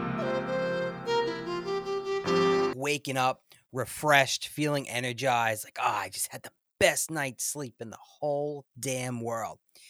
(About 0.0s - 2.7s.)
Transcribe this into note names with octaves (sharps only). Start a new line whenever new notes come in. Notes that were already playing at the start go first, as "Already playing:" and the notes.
Already playing: C#2 C3 F3 A#3
E5
C5
C5
A#4
E4
F4
G4
G4
G4
G#1 G2 F3 C4 G4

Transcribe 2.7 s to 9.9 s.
waking up refreshed, feeling energized? Like, ah, I just had the best night's sleep in the whole damn world.